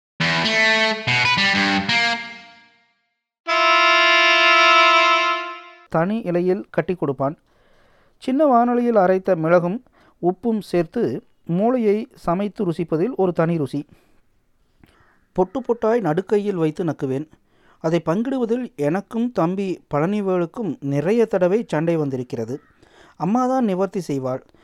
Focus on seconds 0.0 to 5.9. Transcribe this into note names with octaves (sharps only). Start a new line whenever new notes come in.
E2
A3
B2
B4
G3
G2
A#3
E4 F4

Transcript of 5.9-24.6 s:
தனி இலையில் கட்டி கொடுப்பான். சின்ன வானொலியில் அரைத்த மிளகும் உப்பும் சேர்த்து மூளையை சமைத்து ருசிப்பதில் ஒரு தனி ருசி. பொட்டு பொட்டாய் நடுக்கையில் வைத்து நக்குவேன். அதை பங்கிடுவதில் எனக்கும் தம்பி பழனிவேலுக்கும் நிறைய தடவை சண்டை வந்திருக்கிறது. அம்மா தான் நிவர்த்தி செய்வாள்.